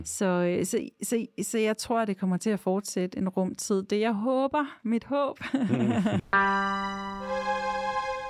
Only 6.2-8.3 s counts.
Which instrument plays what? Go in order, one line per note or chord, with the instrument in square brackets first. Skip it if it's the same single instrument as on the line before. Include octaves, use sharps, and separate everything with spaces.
[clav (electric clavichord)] G3 [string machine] B5
[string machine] C5 G#5